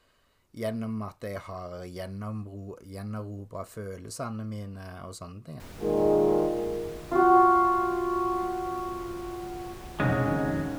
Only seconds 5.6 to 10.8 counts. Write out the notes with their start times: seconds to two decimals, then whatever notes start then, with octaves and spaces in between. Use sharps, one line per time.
5.80 A#2 D#3 G#3 F4 G#4 A#4
7.11 F4 F#4
10.00 F#1 B1 F2 F#3 G#3 C#4
10.26 D#2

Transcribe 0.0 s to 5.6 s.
Gjennom at jeg har gjennomro- gjenerobra følelsene mine og sånne ting.